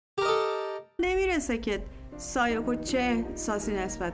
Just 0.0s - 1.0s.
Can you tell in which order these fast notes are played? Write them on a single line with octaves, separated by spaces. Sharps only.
G4 A#4 D#5 A4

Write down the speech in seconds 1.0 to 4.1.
نمی‌رسه که سایکو چه ساسی نسبت